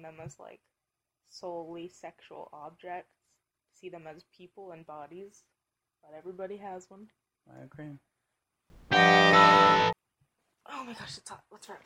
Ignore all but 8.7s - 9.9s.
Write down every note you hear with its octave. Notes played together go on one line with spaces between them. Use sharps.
G2 F3 G4 D#5 F#5
A4 B4 E6